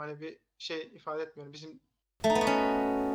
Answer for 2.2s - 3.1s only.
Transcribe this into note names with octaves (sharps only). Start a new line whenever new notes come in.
A3
D#4
B3
F#4
C#4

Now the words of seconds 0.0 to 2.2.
Hani bir şey ifade etmiyorum. Bizim